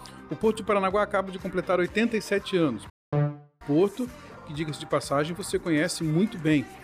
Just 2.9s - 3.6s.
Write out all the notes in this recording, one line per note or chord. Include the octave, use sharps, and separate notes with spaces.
D3